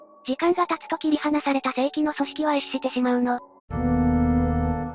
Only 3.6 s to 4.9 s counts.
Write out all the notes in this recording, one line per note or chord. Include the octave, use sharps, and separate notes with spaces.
D#1 D#2 B2 A#3 B3 D4 A4